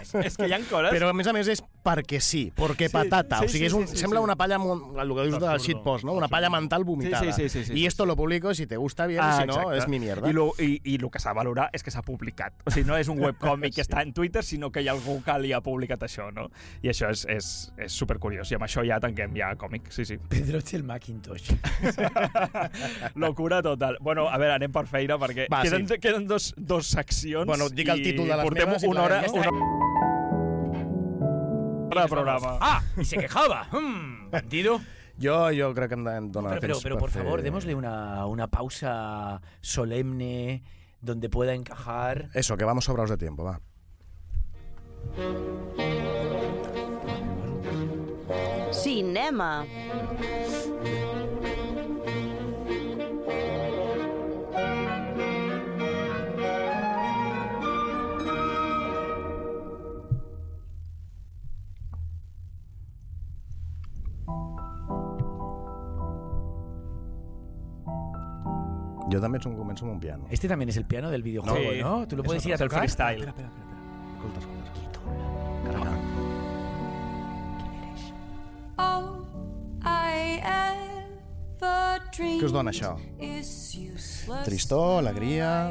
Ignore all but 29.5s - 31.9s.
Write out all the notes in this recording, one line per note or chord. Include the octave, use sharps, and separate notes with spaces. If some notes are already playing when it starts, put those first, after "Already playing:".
Already playing: E2 D4 B5
A5
D4
B5
A5
E3 F#5
E2
F#2
F#3
D3 E5
A3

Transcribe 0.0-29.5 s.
és que hi ha coses Però a més a més és perquè sí, perquè Sí, patata. sí, o sigui, és un, sí, sí, sembla sí. una palla, el que dius del shitpost, no? Una palla mental vomitada. Sí, sí, sí, sí, sí, y esto lo publico, si te gusta bien, Ah, si no, exacte. es mi mierda. I, lo, i, i el que s'ha de valorar és que s'ha publicat. O sigui, no és un webcòmic que està en Twitter, sinó que hi ha algú que li ha publicat això, no? I això és, és, és supercuriós. I amb això ja tanquem ja còmic, sí, sí. Pedroche el Macintosh. Locura total. Bueno, a veure, anem per feina perquè Va, queden, sí. queden dos, dos seccions Bueno, dic el títol de les portem meves una hora, una